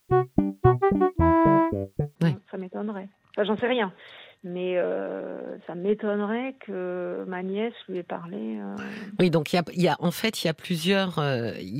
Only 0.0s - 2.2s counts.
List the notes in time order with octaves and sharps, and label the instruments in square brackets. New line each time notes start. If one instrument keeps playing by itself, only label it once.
[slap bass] C3 [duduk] F#4
[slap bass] G3 D4
[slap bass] B2 [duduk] F#4
[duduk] G4
[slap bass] G3 D4
[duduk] F#4
[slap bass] E2 [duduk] E4
[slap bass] D3 G3
G2
D3